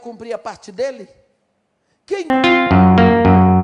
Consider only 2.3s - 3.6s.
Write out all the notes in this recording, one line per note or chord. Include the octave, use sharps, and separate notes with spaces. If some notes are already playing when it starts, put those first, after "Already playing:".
Already playing: C4
F4
F#2
A#3
F#2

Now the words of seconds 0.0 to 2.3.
cumprir a parte dele? Quem